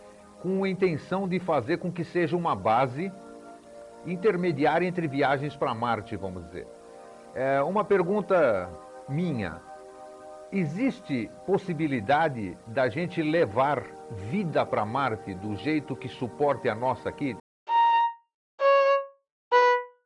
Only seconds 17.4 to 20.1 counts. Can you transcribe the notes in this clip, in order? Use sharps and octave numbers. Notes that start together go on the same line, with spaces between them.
A#5
C#5
B4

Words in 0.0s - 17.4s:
com a intenção de fazer com que seja uma base intermediária entre viagens para Marte, vamos dizer. É uma pergunta minha. Existe possibilidade da gente levar vida para Marte do jeito que suporte a nossa aqui?